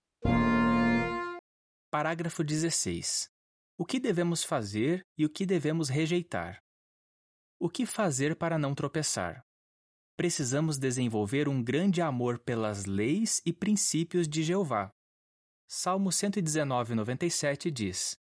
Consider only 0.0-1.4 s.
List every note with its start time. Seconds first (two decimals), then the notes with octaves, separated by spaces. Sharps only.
0.24 E1 A2 A#3 F4